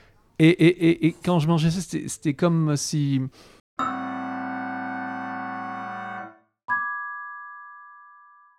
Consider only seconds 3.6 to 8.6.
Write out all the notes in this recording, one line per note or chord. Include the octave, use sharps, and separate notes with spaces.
A2 G3 A3 C4 F#5 E6
B5 D6 G#6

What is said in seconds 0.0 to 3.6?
Et, et, et, quand je mangeais ça, c'était comme si.